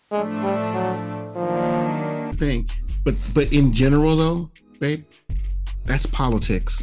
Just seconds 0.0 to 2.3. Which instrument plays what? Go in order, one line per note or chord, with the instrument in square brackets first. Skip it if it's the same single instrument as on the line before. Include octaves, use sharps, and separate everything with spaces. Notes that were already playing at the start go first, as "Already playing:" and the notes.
[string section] A2 F3 A3 D4 [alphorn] G#3
[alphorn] G3
F#3
[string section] D#3 F#3 A#3 D4 [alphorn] F3